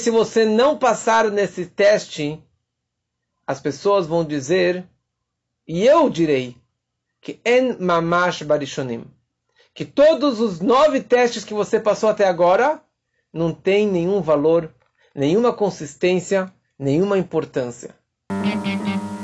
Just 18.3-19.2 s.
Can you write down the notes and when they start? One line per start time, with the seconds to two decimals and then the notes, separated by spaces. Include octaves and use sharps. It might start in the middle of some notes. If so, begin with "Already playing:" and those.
Already playing: G2
18.40 G#2
18.45 G#3
18.52 G2
18.66 G3
18.80 G#2
18.87 G3